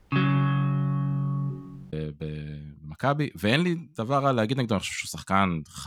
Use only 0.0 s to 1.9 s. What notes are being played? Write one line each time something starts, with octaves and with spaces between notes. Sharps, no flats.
C#3 F#3